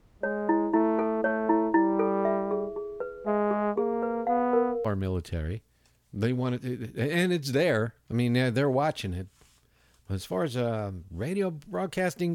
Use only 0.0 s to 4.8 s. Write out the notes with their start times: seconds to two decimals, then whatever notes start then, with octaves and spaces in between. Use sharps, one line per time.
0.23 G#3 C#5
0.49 E4
0.73 A3 E4
0.99 A4
1.24 A3 C#5
1.49 E4
1.74 G3 E4
1.99 A4
2.25 E5
2.51 G#4
2.76 G#4
3.00 B4
3.26 G#3 E5
3.51 G#4
3.77 A#3 G#4
4.02 B4
4.27 B3 F5
4.53 A#4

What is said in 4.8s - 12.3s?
our military, they wanted, and it's there. I mean, they're, watching it. As far as uh, radio broadcasting